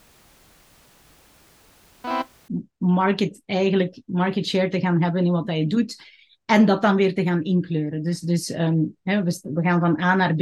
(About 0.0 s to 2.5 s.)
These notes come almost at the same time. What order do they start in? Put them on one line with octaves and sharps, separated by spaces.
B3 E4 C4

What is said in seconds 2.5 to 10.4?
market, eigenlijk market share te gaan hebben in wat je doet. En dat dan weer te gaan inkleuren. Dus, dus um, hè, we, gaan van A naar B.